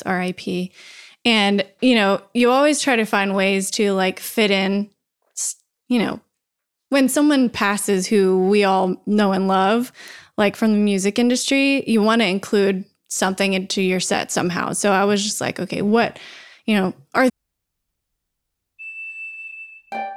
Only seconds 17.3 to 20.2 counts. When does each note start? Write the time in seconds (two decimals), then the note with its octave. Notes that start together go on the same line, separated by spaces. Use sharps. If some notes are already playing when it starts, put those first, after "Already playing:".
18.79 E7
19.92 D5 G5